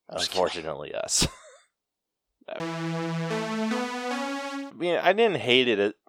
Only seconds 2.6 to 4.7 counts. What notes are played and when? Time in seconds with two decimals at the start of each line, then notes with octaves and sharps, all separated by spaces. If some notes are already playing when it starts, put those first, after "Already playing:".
Already playing: E3
3.30 A3
3.71 B3
4.10 C#4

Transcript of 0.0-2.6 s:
Unfortunately, us. I